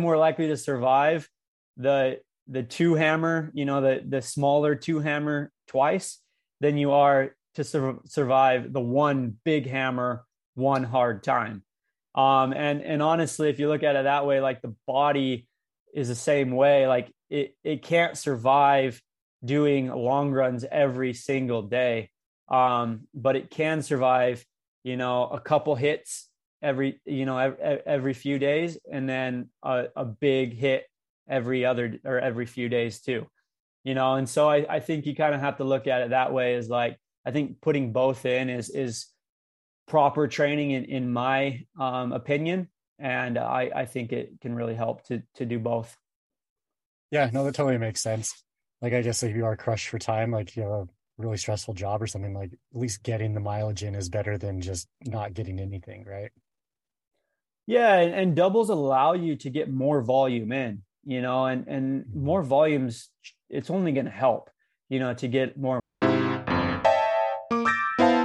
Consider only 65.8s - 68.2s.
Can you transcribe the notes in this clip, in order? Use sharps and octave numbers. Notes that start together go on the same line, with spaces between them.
G#2 C3 E4
G1 F2
C#5 D#5 E5 G5 A5
A#3 D6
D6 E6 G6 A6 A#6 D7
B3 E4 C5 F5 A5